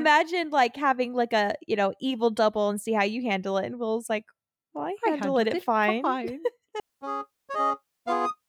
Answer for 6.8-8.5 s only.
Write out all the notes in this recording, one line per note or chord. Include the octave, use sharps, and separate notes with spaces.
C#4 G#4
C#5
C#4 G#4 D#5
B3 F4 G#4 F5
D#6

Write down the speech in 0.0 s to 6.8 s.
imagine like having like a you know evil double and see how you handle it." And Will's like, "Well, I I handled it, it fine." fine.